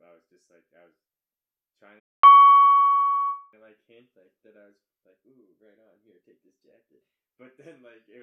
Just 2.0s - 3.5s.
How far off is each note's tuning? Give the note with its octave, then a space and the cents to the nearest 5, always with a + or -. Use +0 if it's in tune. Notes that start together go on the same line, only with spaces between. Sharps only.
C#6 +20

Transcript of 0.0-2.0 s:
I was just like I was trying